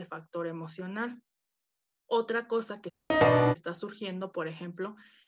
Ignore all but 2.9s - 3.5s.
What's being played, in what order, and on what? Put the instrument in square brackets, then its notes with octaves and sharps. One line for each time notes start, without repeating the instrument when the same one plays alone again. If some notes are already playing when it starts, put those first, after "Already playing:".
[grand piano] D#4
[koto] B2 [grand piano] D4